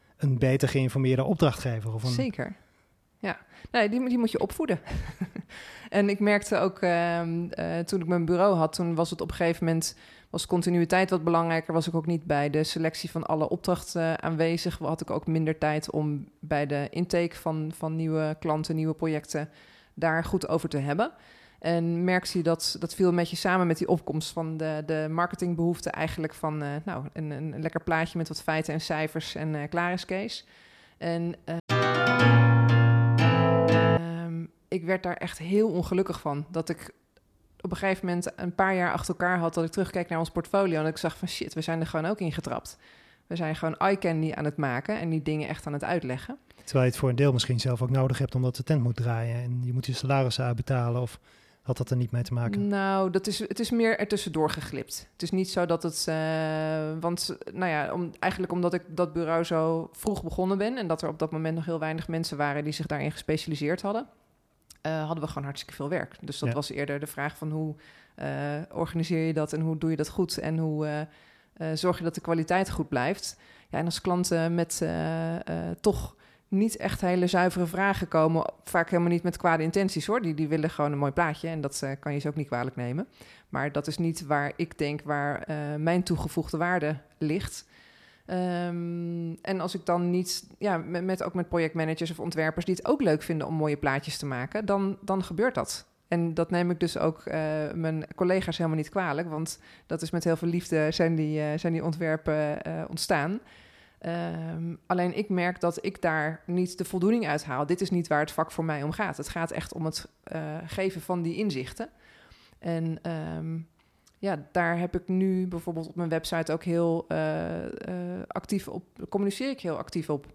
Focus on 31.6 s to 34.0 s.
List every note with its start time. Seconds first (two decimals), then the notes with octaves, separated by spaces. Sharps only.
31.69 B2 G4
31.82 F#4
31.94 F4
32.07 B3
32.19 A#2 C#4
32.69 A#2
33.18 A2 E3 C4
33.68 A2 E3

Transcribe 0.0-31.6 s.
een beter geïnformeerde opdrachtgever. Of een, Zeker. Ja, nee, die, die moet je opvoeden. en ik merkte ook uh, uh, toen ik mijn bureau had, toen was het op een gegeven moment was continuïteit wat belangrijker. Was ik ook niet bij de selectie van alle opdrachten aanwezig. Had ik ook minder tijd om bij de intake van, van nieuwe klanten, nieuwe projecten daar goed over te hebben. En merkte je dat, dat viel met je samen met die opkomst van de, de marketingbehoefte eigenlijk van uh, nou, een, een lekker plaatje met wat feiten en cijfers en uh, klaar is Kees. En